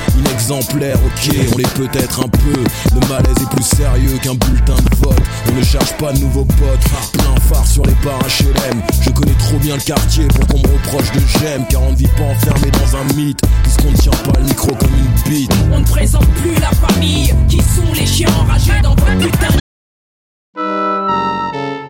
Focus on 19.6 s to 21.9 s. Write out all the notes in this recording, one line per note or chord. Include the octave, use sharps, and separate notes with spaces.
G3 D#4 B4 E6
F#1 A#5
C#3 A4